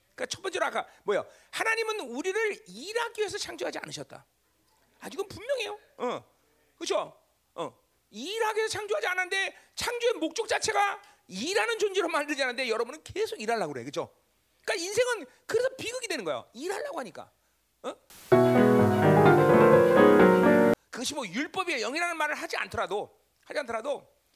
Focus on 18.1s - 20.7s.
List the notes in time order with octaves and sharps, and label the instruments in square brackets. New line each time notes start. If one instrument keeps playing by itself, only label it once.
[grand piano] B2 [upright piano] E4 F#4
[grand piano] G#3 B3
G#2
D#3 G3
[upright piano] G#4
[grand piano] D3 [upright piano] F4 G4
[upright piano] A#4 C5
[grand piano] F3 [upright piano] B4 C#5
[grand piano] A3
[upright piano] A#4 C5
[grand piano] F3 [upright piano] B4 C#5
[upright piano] C5
[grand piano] G#3 B3 D#4 G#4 [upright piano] B4 C#5
[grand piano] F#3 [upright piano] A#4 C5
[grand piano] A#3 D4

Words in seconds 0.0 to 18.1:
그러니까 첫 번째로 아까 뭐야? 하나님은 우리를 일하기 위해서 창조하지 않으셨다. 아, 이건 분명해요. 어, 그렇죠? 어, 일하기 위해서 창조하지 않았는데 창조의 목적 자체가 일하는 존재로 만들지 않았는데 여러분은 계속 일하려고 그래, 그렇죠? 그러니까 인생은 그래서 비극이 되는 거예요. 일하려고 하니까. 어?